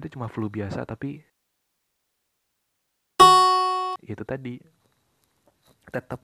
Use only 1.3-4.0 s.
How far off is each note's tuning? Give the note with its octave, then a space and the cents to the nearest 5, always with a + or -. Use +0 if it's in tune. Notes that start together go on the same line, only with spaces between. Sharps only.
F#4 +0